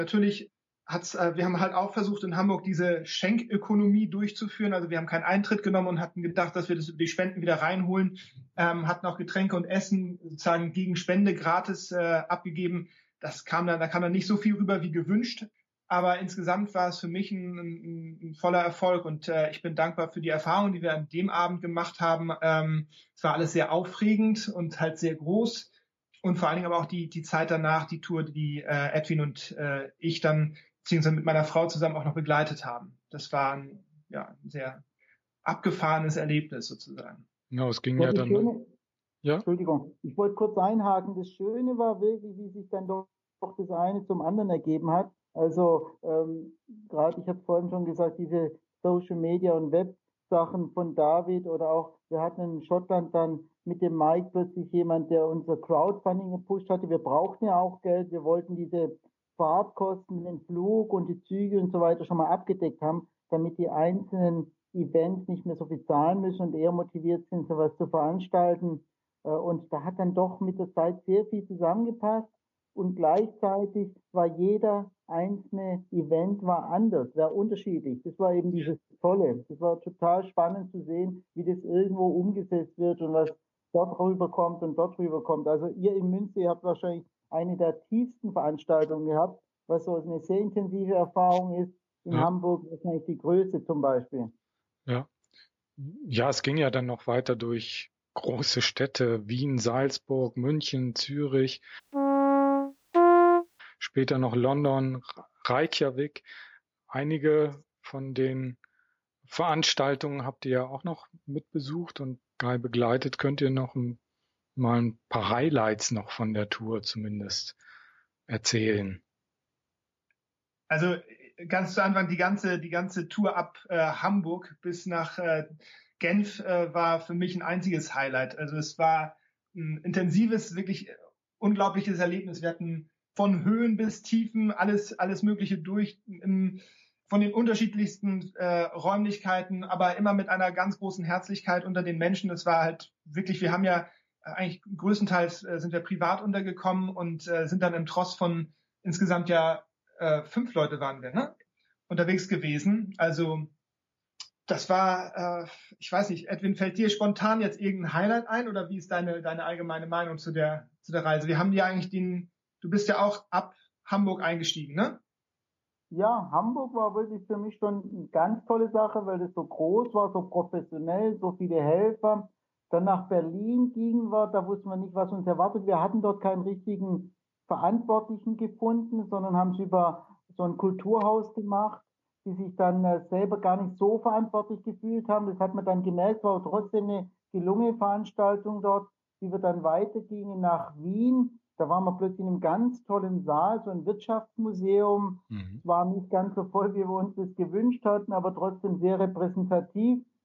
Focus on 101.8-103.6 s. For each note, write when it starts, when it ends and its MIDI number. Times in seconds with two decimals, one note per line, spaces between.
101.95 102.67 61
102.95 103.37 65